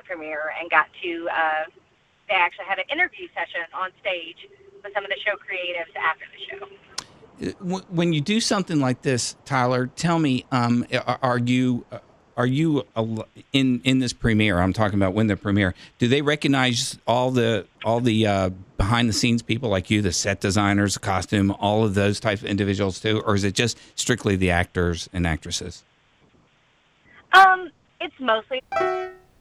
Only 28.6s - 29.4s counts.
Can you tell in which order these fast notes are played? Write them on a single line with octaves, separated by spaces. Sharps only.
G5 E5 F#4